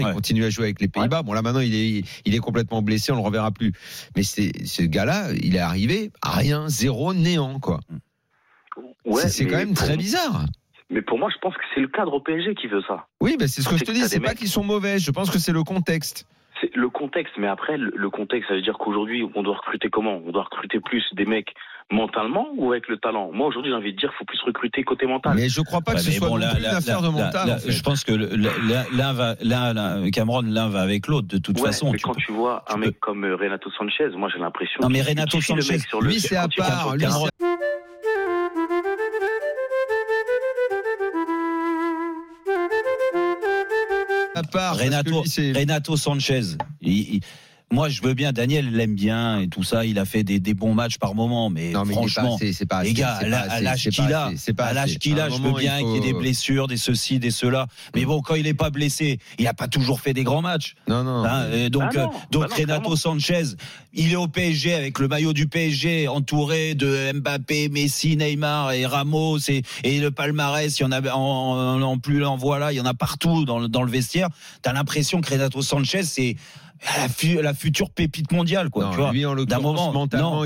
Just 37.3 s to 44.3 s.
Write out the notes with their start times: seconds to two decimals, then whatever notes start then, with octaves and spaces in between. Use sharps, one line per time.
37.41 F4
37.60 D5
38.04 A4
38.16 G4
38.27 F4
38.55 E4
38.69 F4
38.84 G4
38.98 A4
39.12 A4
39.20 G4
39.27 A4
39.41 D5
39.56 C5
39.70 C5
39.89 A4
40.08 A4
40.27 B4
40.41 C5
40.56 B4
40.70 G4
40.84 A4
40.99 G4
41.13 E4
41.27 E4
42.46 G4
42.56 F4
42.70 A4
42.84 C5
42.99 C5
43.13 F4
43.42 A4
43.46 G4
43.70 A4
43.89 G4
44.08 G4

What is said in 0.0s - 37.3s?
Il Ouais. continue à jouer avec les Pays-Bas. Bon, là maintenant, il est, il est complètement blessé, on le reverra plus. Mais c'est ce gars-là, il est arrivé à rien, zéro, néant, quoi. Ouais, c'est quand même très bizarre. Mais pour moi, je pense que c'est le cadre au PSG qui veut ça. Oui, ben c'est ce que je te dis. C'est pas mecs- qu'ils sont mauvais. Je pense que c'est le contexte. C'est le contexte, mais après, le, contexte, ça veut dire qu'aujourd'hui, on doit recruter comment? On doit recruter plus des mecs mentalement ou avec le talent? Moi, aujourd'hui, j'ai envie de dire, faut plus recruter côté mental. Mais je crois pas que Ouais, ce mais soit bon, non là- plus une là- affaire de mental. là, en fait. Je pense que l'un va, l'un, l'un- Cameron, l'un va avec l'autre de toute Ouais, façon. mais Tu quand peux- tu vois un tu mec comme euh, Renato Sanchez, moi, j'ai l'impression. Non, mais qu'il- Renato le Sanchez, mec sur le- lui c'est à part, lui c'est